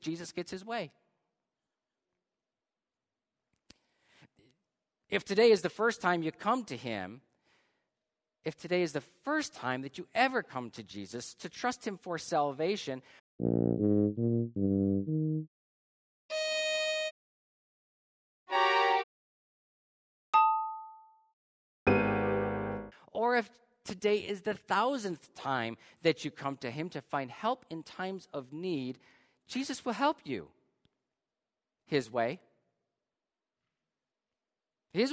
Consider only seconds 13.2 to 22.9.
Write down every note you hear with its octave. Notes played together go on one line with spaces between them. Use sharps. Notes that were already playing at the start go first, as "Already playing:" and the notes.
A#1
G#2
A#2
G2
D#3
D#5
F#4 G4 A#4 C#5 A#5
A5 D#6
G#1 B3 G4 D#7